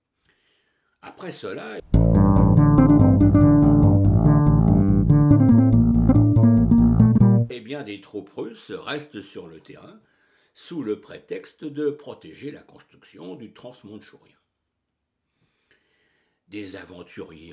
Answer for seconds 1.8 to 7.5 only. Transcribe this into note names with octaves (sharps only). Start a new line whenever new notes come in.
A1
G2
A1
D3
A1 C4
D4
G2 C4
A1 D4
D4
D3
A1
G2
A1
D3
A1
G2
A1
D3
A2 D4
C4
A2 A#3
C4
A1 A#3
A1
C4
A2 D4
A2
A#3
A1
A#3
A1
A#2 A3
A3
A#2 G3